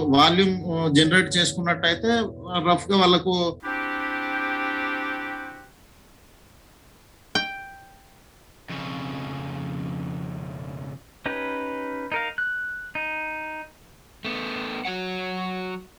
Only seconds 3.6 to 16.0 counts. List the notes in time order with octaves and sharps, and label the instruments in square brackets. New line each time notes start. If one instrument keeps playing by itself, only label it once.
[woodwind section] C4 D4 E4 F#4 G4
[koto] G5
[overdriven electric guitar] F2 C#3
[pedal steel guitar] C#4 D#4 G4 B4
D#4 A#4 F5
F#6
D#4
[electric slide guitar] A3 B3
F#3 F#4 C#5 F#5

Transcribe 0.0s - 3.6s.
వాల్యూమ్ జనరేట్ చేసుకున్నట్టయితే రఫ్గా వాళ్ళకు